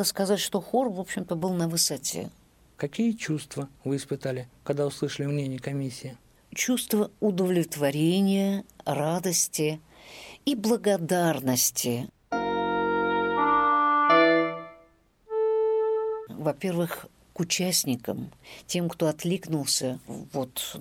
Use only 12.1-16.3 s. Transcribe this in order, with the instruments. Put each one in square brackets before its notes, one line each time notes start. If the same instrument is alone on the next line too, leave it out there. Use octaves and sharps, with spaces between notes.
[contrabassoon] F#1 [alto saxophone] A#4 [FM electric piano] F5
[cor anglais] D4
[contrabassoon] E3 [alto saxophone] D5 [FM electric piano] E5 C7
[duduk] A4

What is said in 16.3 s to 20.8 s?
во-первых, к участникам, тем, кто откликнулся вот